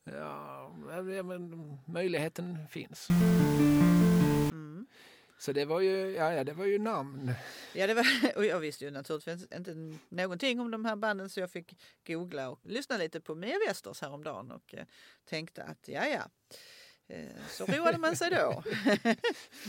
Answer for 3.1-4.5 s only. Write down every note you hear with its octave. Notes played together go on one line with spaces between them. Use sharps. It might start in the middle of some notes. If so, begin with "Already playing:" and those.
Already playing: F3
A3
D3
D4
F3
A3
D3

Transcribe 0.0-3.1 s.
Ja, ja, men möjligheten finns.